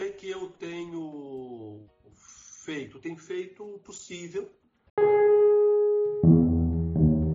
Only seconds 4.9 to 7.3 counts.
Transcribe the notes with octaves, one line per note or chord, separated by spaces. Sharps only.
G#4
E2
D#2